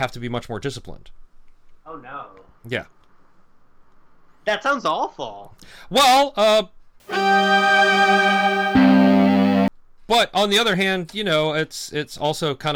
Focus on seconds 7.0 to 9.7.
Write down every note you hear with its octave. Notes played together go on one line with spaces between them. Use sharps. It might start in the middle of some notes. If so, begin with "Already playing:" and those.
G3 G4 D#5 G5
G2 C4